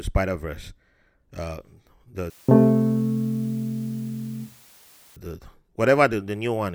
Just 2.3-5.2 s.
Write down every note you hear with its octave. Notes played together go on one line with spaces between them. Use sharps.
C3 A3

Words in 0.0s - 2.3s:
Spider Verse? Uh, the